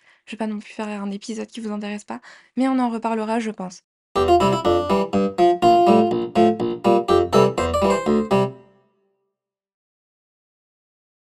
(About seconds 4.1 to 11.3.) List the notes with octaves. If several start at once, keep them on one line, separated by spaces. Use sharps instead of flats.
E2 G4
F4
C3 G3 E4
E4
F2 D4
E3 G3
G2
F3
A#1 F4
A2 G3
A#1
A2 F3
A#1
A#2 G3
F2 G4
C3 E3 G3 A4
E2 C5
D5
E3 G3
C5
D2
C3 G3